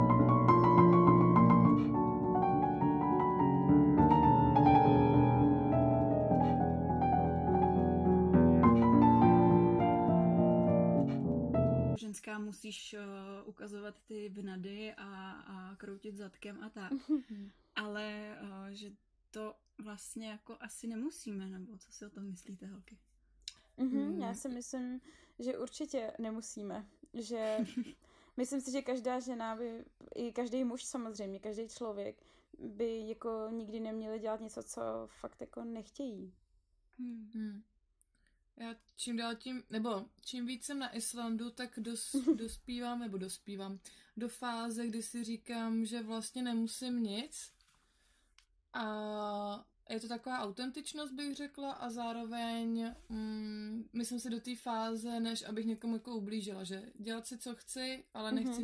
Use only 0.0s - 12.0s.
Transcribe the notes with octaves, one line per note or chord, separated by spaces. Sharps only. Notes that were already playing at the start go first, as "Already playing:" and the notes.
Already playing: B1 A#2 F3 B5
C6
B1
C#6
F3 C6
B5
F3 C6
C#6
B1 C6
C#6
A#2 C6
C6
D2 C#6
F#3 A5
F#3 A5
F#5
G5
D2
G#5
D2 A#5
B5
F#3
B5
C#3 A#5
D2
D#2 A5
A#5
E1 A5
D3 G#5
G5
G#5
E1
E1
E1
E1 E5
E5
E1
D#5
E2 G5
G#5
G5
E2 F#5
B2 G#5
G5
E2 F#5
G5
F#3 G#5
G5
G#5
E2
F#3
E2
A#2 C6
B5
A#1
A5
F3 G5
F3
F3 F5
F3 E5
A#2 D#5
A#2 D5
C#3
E2
F1 E5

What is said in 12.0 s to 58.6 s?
ženská musíš uh, ukazovat ty vnady a, a kroutit zadkem a tak. Ale uh, že to vlastně jako asi nemusíme, nebo co si o tom myslíte, holky? Mm-hmm, mm. Já si myslím, že určitě nemusíme. Že myslím si, že každá žena by, i každý muž samozřejmě, každý člověk by jako nikdy neměli dělat něco, co fakt jako nechtějí. Mm. Já čím dál tím, nebo čím víc jsem na Islandu, tak dos, dospívám, nebo dospívám do fáze, kdy si říkám, že vlastně nemusím nic. A je to taková autentičnost, bych řekla, a zároveň mm, myslím si do té fáze, než abych někomu jako ublížila, že dělat si, co chci, ale nechci mm-hmm.